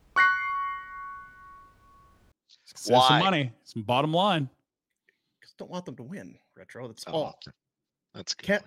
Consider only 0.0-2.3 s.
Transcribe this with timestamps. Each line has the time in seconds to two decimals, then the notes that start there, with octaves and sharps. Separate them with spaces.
0.16 C#6 F#6 A#6 C7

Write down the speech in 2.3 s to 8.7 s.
save Why? some money, some bottom line. Just don't want them to win. Retro. That's Oh, all. That's good. Can't.